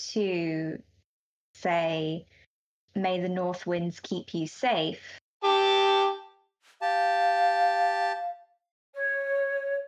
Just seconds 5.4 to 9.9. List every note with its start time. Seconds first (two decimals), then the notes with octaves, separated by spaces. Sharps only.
5.44 G4 A5
6.82 G4 F5 A5
8.94 C#5